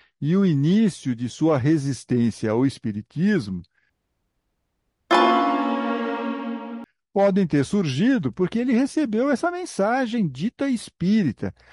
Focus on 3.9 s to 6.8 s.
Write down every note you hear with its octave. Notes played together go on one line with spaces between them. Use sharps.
A#3 C#4 D4 F4 B4 A5 C#6 E6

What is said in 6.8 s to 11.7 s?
podem ter surgido porque ele recebeu essa mensagem dita espírita,